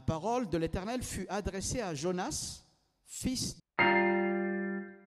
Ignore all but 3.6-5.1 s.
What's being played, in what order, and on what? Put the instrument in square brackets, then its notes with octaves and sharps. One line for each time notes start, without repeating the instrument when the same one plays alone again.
[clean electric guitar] G3 F4 A#5 [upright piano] C7